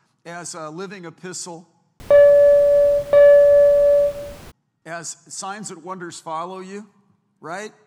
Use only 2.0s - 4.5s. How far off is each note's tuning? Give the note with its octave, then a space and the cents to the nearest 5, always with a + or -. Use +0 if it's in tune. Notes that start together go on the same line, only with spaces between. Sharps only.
D5 -35
D5 -35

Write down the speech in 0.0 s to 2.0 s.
as a living epistle,